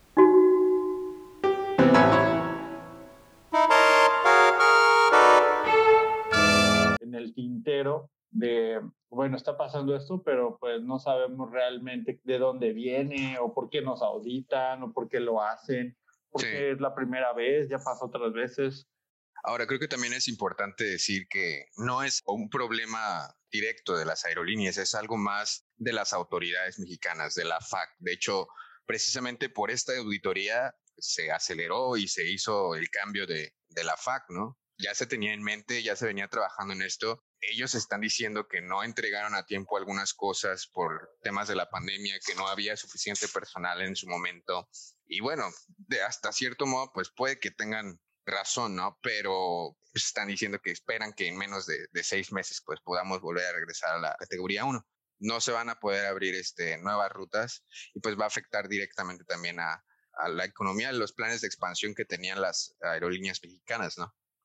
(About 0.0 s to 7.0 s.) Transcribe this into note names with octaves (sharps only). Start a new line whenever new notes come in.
D#4 F#4
G4
C3 E3 B3 C4
A1 C#5 G#5 B5 E6
E4 C#5
D#4 E4
A#4 C#5 D#5 A5 A#5 C6
F#4 G#4 A#4 C#5 F5
G#4 A#4 C#6 F6
D#4 F#4 A4 B4 D5
A4
E2 G#2 D5 E5 D6 F6